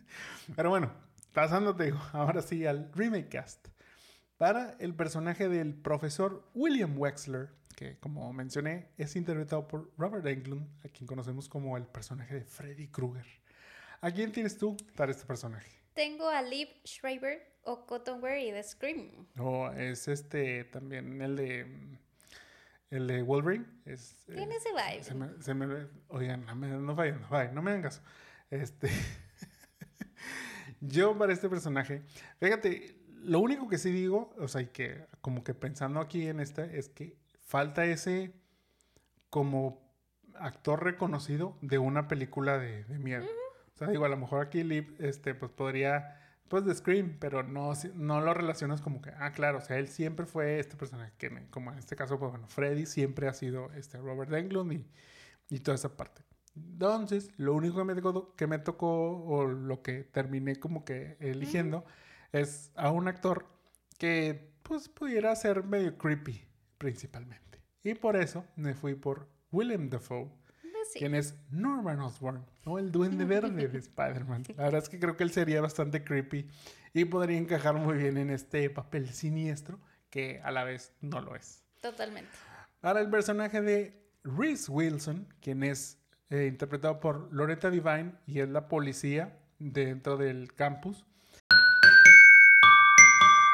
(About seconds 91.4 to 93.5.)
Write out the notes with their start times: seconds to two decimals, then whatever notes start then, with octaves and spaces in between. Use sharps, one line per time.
91.51 F#6
91.83 G6
92.06 C#7
92.63 D6
92.98 C7
93.21 D6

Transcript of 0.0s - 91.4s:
Pero bueno, pasándote ahora sí al remake cast para el personaje del profesor William Wexler, que como mencioné es interpretado por Robert Englund, a quien conocemos como el personaje de Freddy Krueger. ¿A quién tienes tú para este personaje? Tengo a Liv Schreiber o Cottonware y The Scream. O es este también el de el de Wolverine. Es, Tiene ese vibe. Se me, se me, oigan, no, me, no vayan, no vayan, no me hagan caso. Este, yo para este personaje, fíjate, lo único que sí digo, o sea, que como que pensando aquí en esta, es que falta ese como actor reconocido de una película de, miedo. O sea, digo, a lo mejor aquí Liv, este, pues podría, pues de Scream, pero no, no lo relacionas como que, ah, claro, o sea, él siempre fue este personaje que, me, como en este caso, pues bueno, Freddy siempre ha sido este Robert Englund y, y toda esa parte. Entonces, lo único que me, tocó, que me tocó o lo que terminé como que eligiendo es a un actor que pues pudiera ser medio creepy principalmente. Y por eso me fui por Willem Dafoe, pues quien es Norman Osborn, o el duende verde de Spider-Man. La verdad es que creo que él sería bastante creepy y podría encajar muy bien en este papel siniestro que a la vez no lo es. Totalmente. Ahora el personaje de Reese Wilson, quien es eh, interpretado por Loretta Divine y es la policía dentro del campus.